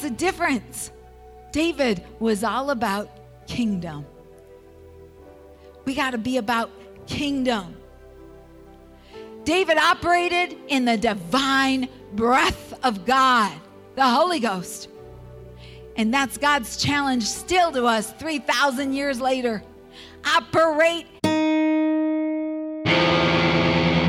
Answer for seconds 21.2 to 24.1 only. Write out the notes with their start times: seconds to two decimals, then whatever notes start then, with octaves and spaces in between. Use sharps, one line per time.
21.24 D#4
22.86 E2 F3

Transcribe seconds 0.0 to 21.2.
the difference. David was all about kingdom. We got to be about kingdom. David operated in the divine breath of God, the Holy Ghost. And that's God's challenge still to us 3,000 years later. Operate